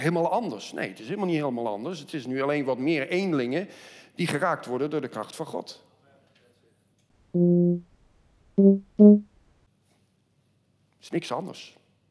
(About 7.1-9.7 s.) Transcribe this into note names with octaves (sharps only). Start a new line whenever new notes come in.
F3
G3
G#3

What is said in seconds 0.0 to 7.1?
helemaal anders. Nee, het is helemaal niet helemaal anders. Het is nu alleen wat meer eenlingen die geraakt worden door de kracht van God.